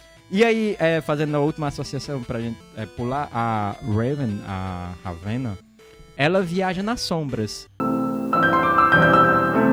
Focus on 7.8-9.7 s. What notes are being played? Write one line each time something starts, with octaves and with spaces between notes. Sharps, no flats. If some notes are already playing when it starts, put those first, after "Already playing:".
Already playing: C2 C3 E3 A3 C4 E6
G2 E3 C4 E6
G6
C6
D6
E6
E1 E2 E3 G3 C4 G6
G6
E6
C3 A3 C4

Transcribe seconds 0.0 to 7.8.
E aí, é, fazendo a última associação pra gente é, pular, a Raven, a Ravena, ela viaja nas sombras.